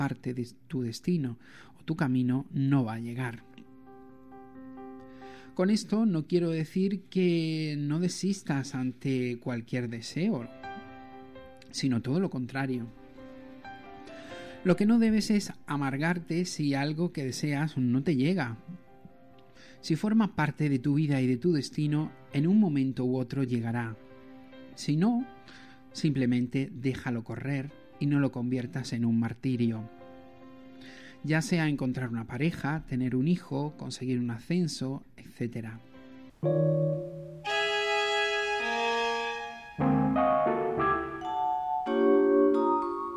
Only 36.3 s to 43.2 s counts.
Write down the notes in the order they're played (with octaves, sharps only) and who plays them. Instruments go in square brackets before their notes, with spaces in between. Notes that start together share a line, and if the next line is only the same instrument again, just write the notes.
[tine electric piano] D#3 F4 C#5 D5
[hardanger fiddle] G#4 E5 [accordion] G#5
[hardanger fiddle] A#3
[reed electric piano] D2 D3 G#3 A#3 C4 G#5
D#5 F5 F#5 G#5 C#6
A#3 F4 F#4 A4
C#2 E4 G4 D6 E6 G#6
[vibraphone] F#5 A5
A#3 D4 F4 G4 C#5 C#6
F4 A#5 D#6
C#6